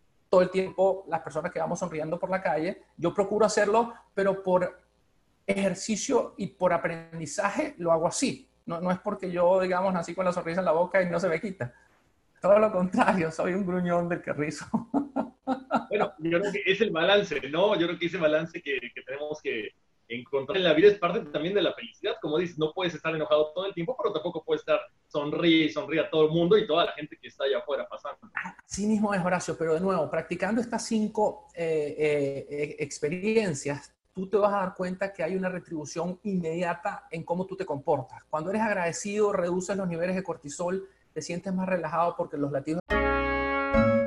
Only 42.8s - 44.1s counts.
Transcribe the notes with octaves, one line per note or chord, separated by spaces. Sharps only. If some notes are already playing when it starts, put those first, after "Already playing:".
B1 C#4 D#4 G#4 D#5
A2 A#3 C#5 E5 E6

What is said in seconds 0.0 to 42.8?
todo el tiempo las personas que vamos sonriendo por la calle. Yo procuro hacerlo, pero por ejercicio y por aprendizaje lo hago así. No, no es porque yo, digamos, nací con la sonrisa en la boca y no se me quita. Todo lo contrario, soy un gruñón del carrizo. Bueno, yo creo que es el balance, ¿no? Yo creo que ese balance que, que tenemos que, encontrar en la vida es parte también de la felicidad. Como dices, no puedes estar enojado todo el tiempo, pero tampoco puedes estar sonríe y sonríe a todo el mundo y toda la gente que está allá afuera pasando. Así mismo es, Horacio, pero de nuevo, practicando estas cinco eh, eh, experiencias, tú te vas a dar cuenta que hay una retribución inmediata en cómo tú te comportas. Cuando eres agradecido, reduces los niveles de cortisol, te sientes más relajado porque los latidos